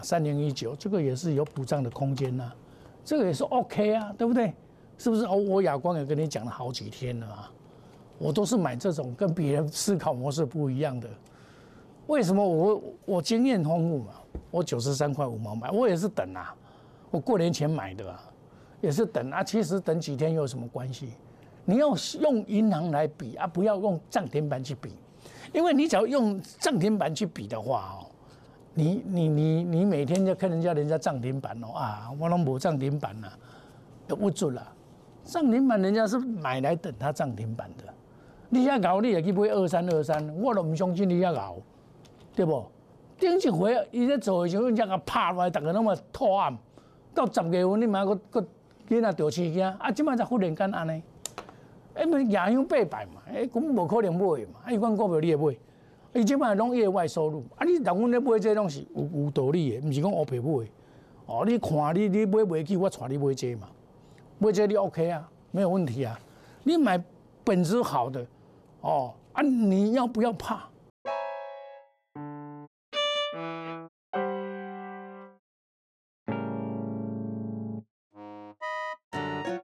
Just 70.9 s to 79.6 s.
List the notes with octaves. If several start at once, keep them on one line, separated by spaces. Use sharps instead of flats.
C5 C#5 E5 G#5 A#5 B5
D3
D5
E3
G3 G4 C5 F#5
A2 C#3 G3 A#4
G#2
D#5 B5
F#2 D3 G3 A#5
F#3 F4 C#5